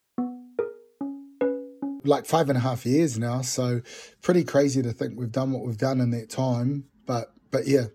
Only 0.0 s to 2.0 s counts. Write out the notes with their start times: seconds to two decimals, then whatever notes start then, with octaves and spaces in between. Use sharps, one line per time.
0.18 B3
0.59 G#4 A#4
1.01 C#4
1.41 C#4 B4
1.82 C#4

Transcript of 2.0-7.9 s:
like five and a half years now. So pretty crazy to think we've done what we've done in that time. But but yeah,